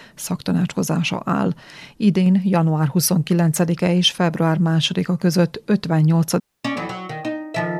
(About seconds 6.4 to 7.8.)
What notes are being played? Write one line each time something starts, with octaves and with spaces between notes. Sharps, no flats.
C#4 D5
F2 E3 F#3
F#3
D#3
D#4
D#3 F3 E5